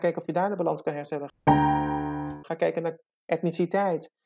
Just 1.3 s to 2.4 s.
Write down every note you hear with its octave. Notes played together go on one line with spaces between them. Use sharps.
D2 G5 A#5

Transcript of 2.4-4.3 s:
Ga kijken naar etniciteit.